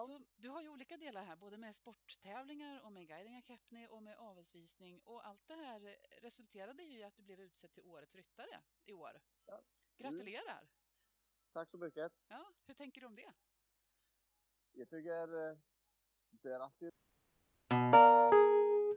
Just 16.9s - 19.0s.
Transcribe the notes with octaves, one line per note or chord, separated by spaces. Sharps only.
B2
A#4 D5 F5
G#4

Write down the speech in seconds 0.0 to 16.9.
Så du har ju olika delar här, både med sporttävlingar och med Guidinga Kepni och med avelsvisning och allt det här resulterade ju i att du blev utsedd till Årets ryttare i år. Ja. Gratulerar! Tack så mycket. Ja, hur tänker du om det? Jag tycker eh, det är alltid